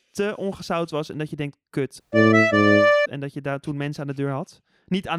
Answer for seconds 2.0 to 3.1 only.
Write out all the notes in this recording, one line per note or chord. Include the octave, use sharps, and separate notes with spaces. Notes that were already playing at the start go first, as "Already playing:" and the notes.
A2 D5
E5
G#2 D5